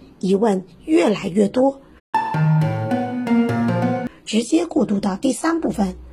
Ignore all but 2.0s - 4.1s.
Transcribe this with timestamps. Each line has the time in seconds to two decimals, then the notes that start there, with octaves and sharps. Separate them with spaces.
2.14 A5
2.34 D#3
2.61 A2
2.91 B3
3.27 A#3
3.49 A#2
3.68 F3
3.82 B3